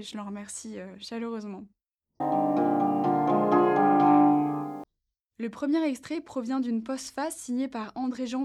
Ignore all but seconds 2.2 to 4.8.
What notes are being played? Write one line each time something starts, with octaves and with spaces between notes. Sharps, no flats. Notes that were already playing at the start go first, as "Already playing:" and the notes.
Already playing: D3 C4 D#4
G3
A#2
G3
D3 D4 F4
F3 G#3
D3 F4 G#4
G3
D3